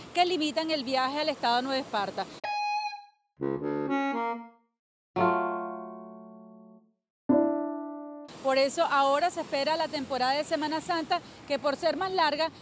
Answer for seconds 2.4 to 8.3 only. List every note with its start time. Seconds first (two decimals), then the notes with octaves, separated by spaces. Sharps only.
2.45 G#5
3.40 C#2
3.58 D2
3.88 C#4
4.13 A#3
5.16 F#3 A3 F4
7.29 D4 E4 D5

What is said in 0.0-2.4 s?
que limitan el viaje al estado de Nueva Esparta.